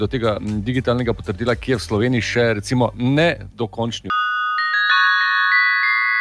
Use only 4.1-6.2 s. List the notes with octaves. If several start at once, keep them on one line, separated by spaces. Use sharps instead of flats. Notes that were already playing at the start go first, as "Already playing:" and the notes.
Already playing: D#6 F#6
A#6
G#6
C#6 F#6 A6
A#6
B6
C7